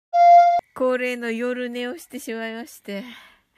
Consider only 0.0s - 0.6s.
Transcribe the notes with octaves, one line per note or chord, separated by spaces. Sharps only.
F5